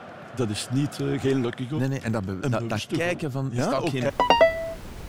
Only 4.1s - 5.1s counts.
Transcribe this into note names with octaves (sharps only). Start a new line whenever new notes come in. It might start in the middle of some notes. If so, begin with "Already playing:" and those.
B5
A#5
E5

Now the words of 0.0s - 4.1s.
dat is niet, eh, geen lucky goal. Nee, nee, en dat, be- Een dat, dat bewuste kijken van, Ja, staat geen kijken,